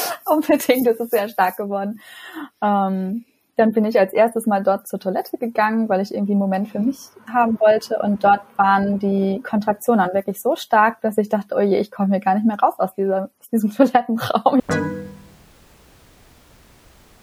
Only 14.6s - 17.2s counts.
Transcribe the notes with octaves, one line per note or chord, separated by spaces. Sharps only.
E2 G2 D#3 B4 G#5 B5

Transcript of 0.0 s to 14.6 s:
unbedingt, ist es sehr stark geworden. Ähm, dann bin ich als erstes mal dort zur Toilette gegangen, weil ich irgendwie einen Moment für mich haben wollte. Und dort waren die Kontraktionen wirklich so stark, dass ich dachte, oh je, ich komme hier gar nicht mehr raus aus, dieser, aus diesem Toilettenraum.